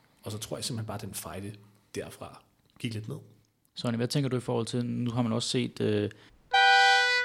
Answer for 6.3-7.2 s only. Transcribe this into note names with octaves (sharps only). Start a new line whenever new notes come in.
B4 G5